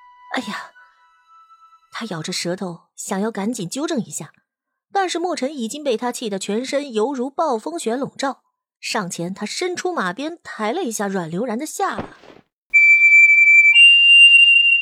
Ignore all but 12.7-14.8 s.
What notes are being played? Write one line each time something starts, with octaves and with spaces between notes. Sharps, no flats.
D7
F7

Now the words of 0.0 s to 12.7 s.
哎呀！他咬着舌头，想要赶紧纠正一下，但是墨尘已经被他气得全身犹如暴风雪笼罩。上前，他伸出马鞭，抬了一下阮流然的下巴。